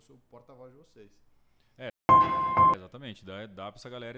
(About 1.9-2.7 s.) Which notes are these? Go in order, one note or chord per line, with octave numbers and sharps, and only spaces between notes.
C6
C6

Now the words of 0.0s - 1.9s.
o seu porta-voz de vocês. É,